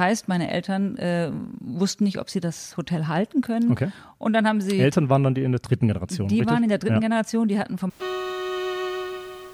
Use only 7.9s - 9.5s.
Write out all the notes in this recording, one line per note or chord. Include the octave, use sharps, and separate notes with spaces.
F#4 D#5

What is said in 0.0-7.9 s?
heißt, meine Eltern äh, wussten nicht, ob sie das Hotel halten können. Okay. Und dann haben sie. Eltern waren dann die in der dritten Generation. Die richtig? waren in der dritten ja. Generation, die hatten von